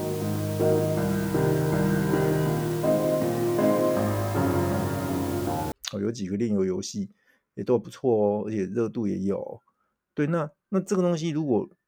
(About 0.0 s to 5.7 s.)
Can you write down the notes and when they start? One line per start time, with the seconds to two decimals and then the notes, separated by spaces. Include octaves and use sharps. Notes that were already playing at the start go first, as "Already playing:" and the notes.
Already playing: G#2 D#3 F#3 A#3 D#4
0.21 G#2
0.60 D#3 F#3 A#3 D#4
0.97 C2
1.34 C3 D#3
1.72 C2
2.10 C3 D#3
2.46 A#2
2.83 G#3 C4 D#4
3.22 A#2
3.59 G#3 C4 D#4
3.96 G#1
4.34 F#2 C#3 F3
4.71 G#1
5.09 F#2 C#3 F3
5.47 D#2